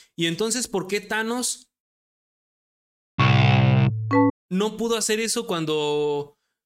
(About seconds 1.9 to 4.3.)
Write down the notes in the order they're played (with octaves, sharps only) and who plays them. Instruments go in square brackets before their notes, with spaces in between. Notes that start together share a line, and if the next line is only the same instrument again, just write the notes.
[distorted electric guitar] C2 [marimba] A2
[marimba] C#4 B4 A5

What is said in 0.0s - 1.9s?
¿y entonces por qué Thanos